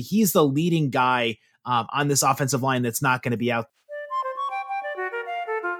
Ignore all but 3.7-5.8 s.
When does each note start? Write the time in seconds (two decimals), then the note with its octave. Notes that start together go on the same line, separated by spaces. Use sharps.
3.90 D5
4.10 C6
4.24 C5
4.36 C#6
4.50 G5
4.69 G5
4.83 D5
4.96 F#4
5.12 A#4
5.26 F5
5.47 A4
5.63 F4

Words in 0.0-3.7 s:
He's the leading guy um, on this offensive line that's not going to be out